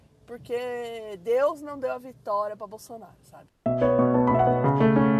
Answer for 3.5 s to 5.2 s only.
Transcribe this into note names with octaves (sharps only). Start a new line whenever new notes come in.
B2 E5
B3 C#5
B2 C#6
B3 A5
B5
B2 E5
F#5
B3
C#3
A3
C#4